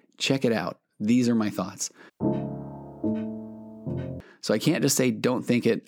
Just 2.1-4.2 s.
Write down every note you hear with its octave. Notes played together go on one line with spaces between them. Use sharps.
C#2 C#3 F3 A3 D#4
A2 A3 D#4
F#1 F2 C3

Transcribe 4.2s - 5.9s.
So I can't just say, don't think it.